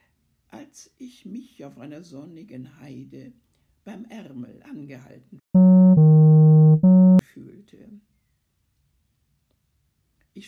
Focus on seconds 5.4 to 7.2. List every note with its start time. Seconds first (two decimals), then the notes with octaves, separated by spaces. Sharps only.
5.54 F#3
5.97 D#3
6.83 F#3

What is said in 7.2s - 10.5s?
fühlte. Ich